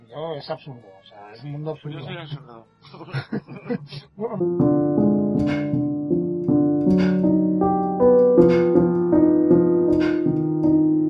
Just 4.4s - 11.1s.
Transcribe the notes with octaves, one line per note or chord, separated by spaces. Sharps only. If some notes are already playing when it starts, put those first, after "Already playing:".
Already playing: F3
D3
G#3
D3
D3
F3
D3
F#3
D#4
G4
B3
F3
F3
D#4
F3
D#4
D#3
D#4